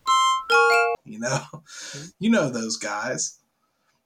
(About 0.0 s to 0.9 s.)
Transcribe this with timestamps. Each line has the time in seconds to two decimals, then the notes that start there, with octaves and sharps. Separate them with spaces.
0.07 C6 E6
0.50 A#4 G#5 C#6 F6
0.70 F5 D7 E7